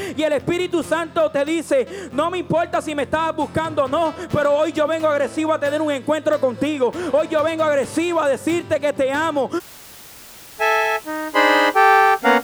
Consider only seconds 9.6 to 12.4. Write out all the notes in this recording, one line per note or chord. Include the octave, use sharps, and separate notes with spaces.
A4 E5 G#5
D#4
D4 D#4 G#4 C5 B5 C6
G4 A4 G5
A#3 B3 C#4 A#4 F5 F#5